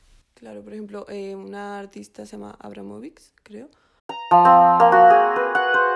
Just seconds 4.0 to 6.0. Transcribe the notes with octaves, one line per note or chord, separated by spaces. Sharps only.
A#5
F3
C4
A#3
F#4
G#4
B4
F#5
C5